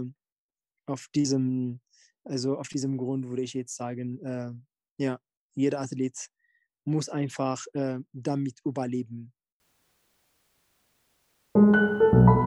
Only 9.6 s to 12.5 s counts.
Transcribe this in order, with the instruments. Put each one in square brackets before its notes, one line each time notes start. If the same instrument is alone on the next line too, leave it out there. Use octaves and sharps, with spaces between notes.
[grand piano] G#3
F#6
A4
B1
B5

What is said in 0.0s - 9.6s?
Äh, auf diesem, also auf diesem Grund würde ich jetzt sagen, äh, ja, jeder Athlet muss einfach äh, damit überleben.